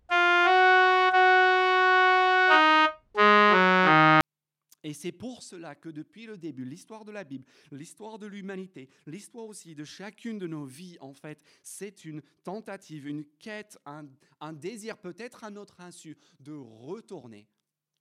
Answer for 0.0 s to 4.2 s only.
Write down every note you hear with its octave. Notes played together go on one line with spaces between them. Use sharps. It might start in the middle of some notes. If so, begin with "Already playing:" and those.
F4
F#4
F#4
D#4
G#3
F#3
D#3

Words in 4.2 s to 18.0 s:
Et c'est pour cela que depuis le début, l'histoire de la Bible, l'histoire de l'humanité, l'histoire aussi de chacune de nos vies, en fait, c'est une tentative, une quête, un, un désir peut-être à notre insu de retourner